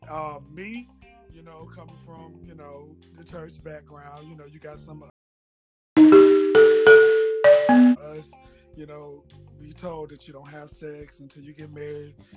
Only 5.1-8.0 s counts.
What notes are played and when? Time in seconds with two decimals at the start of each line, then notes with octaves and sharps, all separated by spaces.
5.97 D#4
6.12 G4
6.55 A4
6.87 A4
7.44 D5
7.69 B3